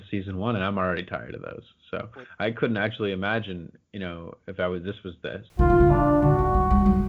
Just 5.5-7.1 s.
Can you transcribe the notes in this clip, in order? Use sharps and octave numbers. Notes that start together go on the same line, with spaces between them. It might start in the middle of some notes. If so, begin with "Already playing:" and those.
D#3 F4
D#3
D3
D4
D3 F#4
F3
F#3
G#3
F#3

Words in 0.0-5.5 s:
of season one, and I'm already tired of those. So I couldn't actually imagine, you know, if I was this was the